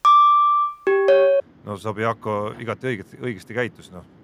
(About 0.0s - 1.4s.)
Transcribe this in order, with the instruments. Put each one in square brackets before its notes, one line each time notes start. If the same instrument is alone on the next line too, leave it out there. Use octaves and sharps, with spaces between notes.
[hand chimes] D6
G4
C#5